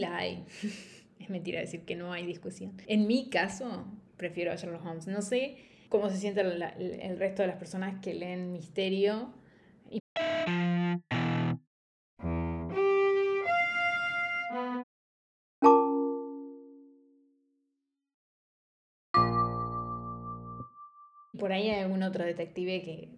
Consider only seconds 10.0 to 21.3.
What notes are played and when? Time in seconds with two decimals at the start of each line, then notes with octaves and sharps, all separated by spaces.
10.17 D#4 E5
10.47 F3
11.12 B2 E3
12.20 E2
12.72 G4
13.45 F5
14.52 B3
15.62 C#4 F4 A#4 A5 A#5 D6
19.14 A#1 F4 D6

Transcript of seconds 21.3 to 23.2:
por ahí hay algún otro detective que